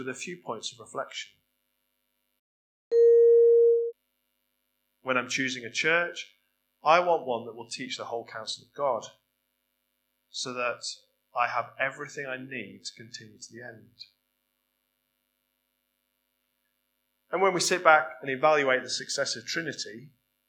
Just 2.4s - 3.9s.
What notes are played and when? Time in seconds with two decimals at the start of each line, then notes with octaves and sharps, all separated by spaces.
2.92 A#4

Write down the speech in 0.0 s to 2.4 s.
with a few points of reflection.